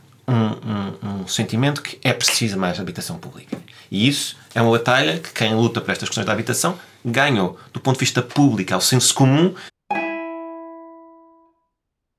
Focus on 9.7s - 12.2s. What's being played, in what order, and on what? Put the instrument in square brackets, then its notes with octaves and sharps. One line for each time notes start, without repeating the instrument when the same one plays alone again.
[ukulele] E4 G#5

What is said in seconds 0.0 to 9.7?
um, um, um sentimento que é preciso mais habitação pública. E isso é uma batalha que quem luta por estas questões da habitação ganhou. Do ponto de vista público, ao senso comum,